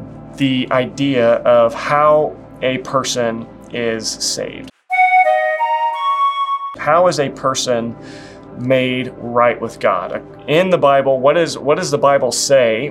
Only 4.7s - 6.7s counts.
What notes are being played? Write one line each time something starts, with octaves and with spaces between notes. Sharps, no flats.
F#5
D#5
A#5
C#6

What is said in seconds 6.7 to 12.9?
How is a person made right with God? In the Bible, what is what does the Bible say?